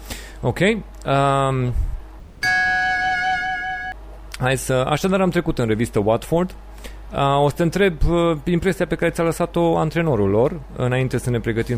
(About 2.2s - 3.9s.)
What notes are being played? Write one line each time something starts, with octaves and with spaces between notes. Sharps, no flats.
F#5 G#6 C#7